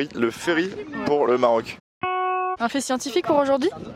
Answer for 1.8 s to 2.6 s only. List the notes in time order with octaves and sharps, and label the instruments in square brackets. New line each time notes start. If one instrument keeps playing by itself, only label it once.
[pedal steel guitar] F#4